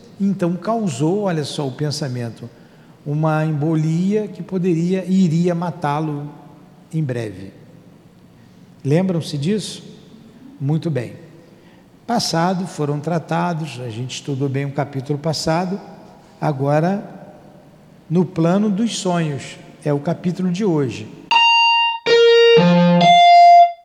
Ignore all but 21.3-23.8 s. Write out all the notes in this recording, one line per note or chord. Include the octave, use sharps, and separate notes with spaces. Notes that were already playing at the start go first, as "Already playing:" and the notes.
A#5
A#4
F3
F5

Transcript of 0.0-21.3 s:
então causou, olha só o pensamento, uma embolia que poderia e iria matá-lo em breve. Lembram-se disso? Muito bem. Passado, foram tratados, a gente estudou bem o capítulo passado, agora no plano dos sonhos, é o capítulo de hoje.